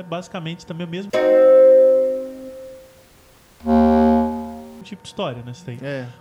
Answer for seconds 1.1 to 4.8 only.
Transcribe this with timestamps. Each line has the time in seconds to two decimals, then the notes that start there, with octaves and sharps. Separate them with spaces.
1.13 C4 D#4 F#4
3.63 D#2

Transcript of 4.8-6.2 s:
tipo de história, né? Você tem É,